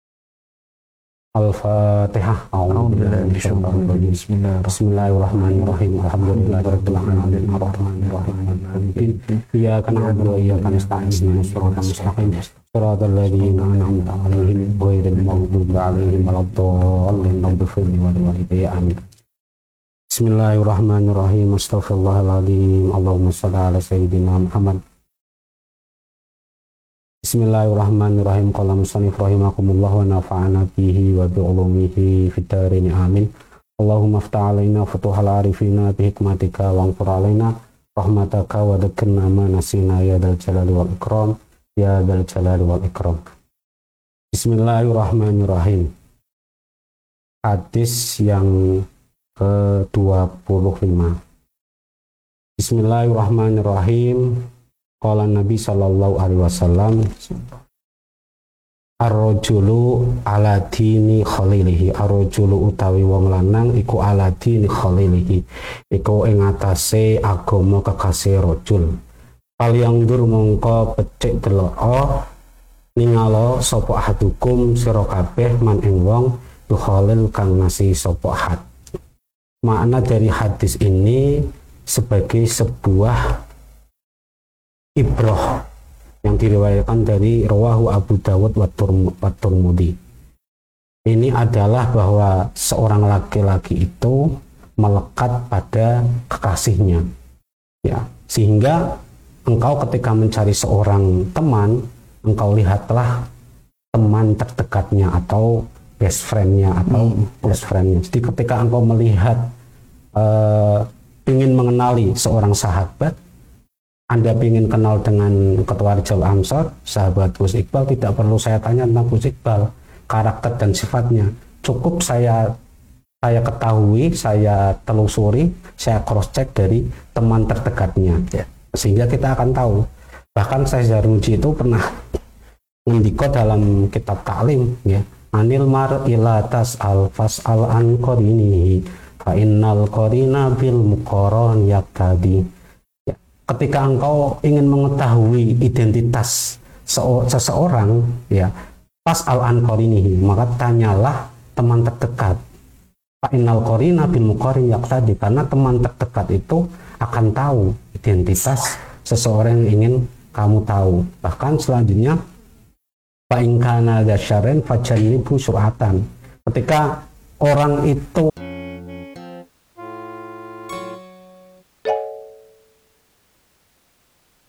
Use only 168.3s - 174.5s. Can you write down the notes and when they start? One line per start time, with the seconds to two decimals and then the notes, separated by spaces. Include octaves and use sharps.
168.37 F2 C#4
168.87 C#4
169.16 F3 C4
169.78 A2 F4 F5
170.69 F#3 C#6
171.85 A4 C#5 D#5 F#5 G#5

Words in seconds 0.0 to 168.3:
Al-Fatihah. Bismillahirrahmanirrahim. Alhamdulillahirabbil alamin. Arrahmanirrahim. Iyyaka na'budu wa iyyaka nasta'in. Ihdinas siratal mustaqim. Siratal ladzina an'amta 'alaihim ghairil maghdubi 'alaihim waladdallin. Ighfir li wa liwalidayya. Amin. Bismillahirrahmanirrahim. Astaghfirullahaladzim. Allahumma shalli ala sayyidina Muhammad. Bismillahirrahmanirrahim. Qala musannif rahimakumullah wa nafa'ana bihi wa bi'ulumihi fid darin amin. Allahumma aftah alaina futuhal arifina bi hikmatika wa anfur alaina rahmataka wa dzakirna ma nasina ya dal jalali wal ikram ya dal jalali wal ikram. Bismillahirrahmanirrahim. Hadis yang ke-25. Bismillahirrahmanirrahim. Qala Nabi sallallahu alaihi wasallam Ar-rajulu ala dini khalilihi Ar-rajulu utawi wong lanang iku ala dini khalilihi Iku ing atase agama kekasih rajul Fal yang dur mongko becik delok ningalo sapa hadukum sira kabeh man ing wong khalil kang nasi sapa had makna dari hadis ini sebagai sebuah ibroh yang diriwayatkan dari Rawahu Abu Dawud wa Turmudi. Ini adalah bahwa seorang laki-laki itu melekat pada kekasihnya. Ya, sehingga engkau ketika mencari seorang teman, engkau lihatlah teman terdekatnya atau best friendnya atau hmm. close friendnya. Jadi ketika engkau melihat uh, ingin mengenali seorang sahabat, anda ingin kenal dengan Ketua Rijal Ansor, sahabat Gus Iqbal, tidak perlu saya tanya tentang Gus Iqbal, karakter dan sifatnya. Cukup saya saya ketahui, saya telusuri, saya cross check dari teman terdekatnya. Ya. Sehingga kita akan tahu. Bahkan saya Zarnuji itu pernah ngendiko dalam kitab taklim ya anil mar ilatas al fas al an ini fa innal qarina bil muqaran yaktabi ya, ketika engkau ingin mengetahui identitas seseorang ya pas al ini maka tanyalah teman terdekat. Fa innal qarina bil muqarin yaktabi karena teman terdekat itu akan tahu identitas seseorang yang ingin kamu tahu. Bahkan selanjutnya Fa'ingkana dasyaren fajanibu suratan. Ketika orang itu